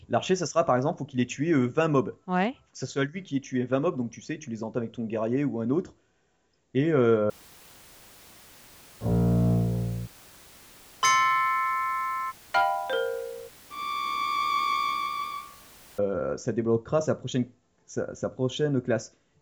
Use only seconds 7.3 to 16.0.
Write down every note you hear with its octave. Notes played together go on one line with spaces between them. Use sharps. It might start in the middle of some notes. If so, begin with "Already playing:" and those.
A#1
C6 E6 A6 C7 C#7
D#5 F5 G5 B5 F6
A#4 C5
C#6 D6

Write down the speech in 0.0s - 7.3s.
L'archer, ça sera par exemple, faut qu'il ait tué euh, 20 mobs Ouais. que ce soit lui qui ait tué 20 mobs, donc tu sais, tu les entames avec ton guerrier ou un autre, et